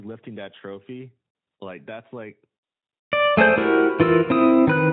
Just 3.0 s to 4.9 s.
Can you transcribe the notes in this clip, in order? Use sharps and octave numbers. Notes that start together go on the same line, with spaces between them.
D5
A3 G#4 A4 C5 G6
E4 F#4 G4 A#4
E3 F4 A#4 E6
C4 E4 D#6
D#3 B4 F#6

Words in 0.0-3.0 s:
lifting that trophy, like that's like